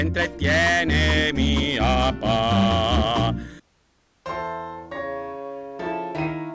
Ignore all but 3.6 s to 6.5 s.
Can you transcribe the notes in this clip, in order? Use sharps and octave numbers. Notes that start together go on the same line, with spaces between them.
E2 A4 C5
C#3 C#5 A#6
F3 E4 A4
D#3 A#3 E4 D#7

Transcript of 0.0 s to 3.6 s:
entretiene mi papá.